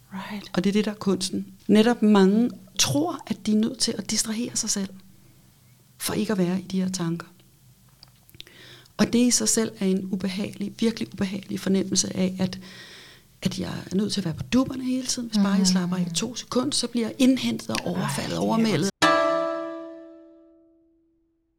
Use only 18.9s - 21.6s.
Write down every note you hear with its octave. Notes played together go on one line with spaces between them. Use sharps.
E4 D5 A5